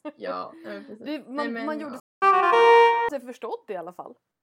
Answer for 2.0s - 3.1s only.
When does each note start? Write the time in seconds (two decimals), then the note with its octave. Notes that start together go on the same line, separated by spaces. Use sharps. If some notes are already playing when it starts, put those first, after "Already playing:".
2.22 G4
2.32 F#4
2.42 F4
2.52 A#4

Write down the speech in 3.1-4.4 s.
sig förstått i alla fall.